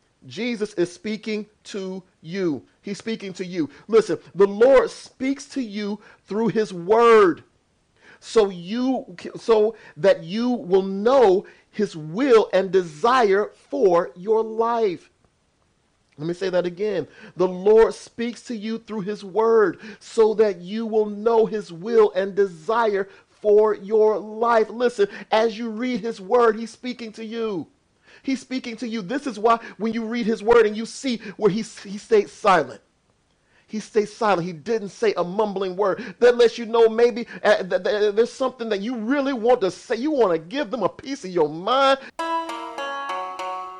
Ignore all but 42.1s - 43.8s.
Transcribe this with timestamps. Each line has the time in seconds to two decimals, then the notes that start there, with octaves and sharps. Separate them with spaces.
42.19 E4
42.49 A#3
42.78 C#4
43.09 F#3
43.39 F#3